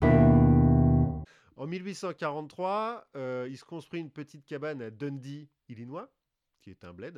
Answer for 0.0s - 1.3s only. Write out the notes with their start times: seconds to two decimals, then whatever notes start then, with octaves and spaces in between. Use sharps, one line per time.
0.02 D#2 B2 D4 E4 E5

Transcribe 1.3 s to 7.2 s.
En 1843, euh, il se construit une petite cabane à Dundee, Illinois, qui est un bled.